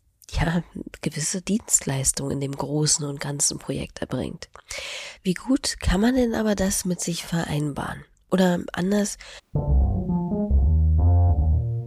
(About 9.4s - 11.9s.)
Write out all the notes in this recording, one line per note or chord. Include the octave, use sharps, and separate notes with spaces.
D3
C2
G1
F#3
F3
G#3
C#2
D#2
F2
D2
D#2
A#2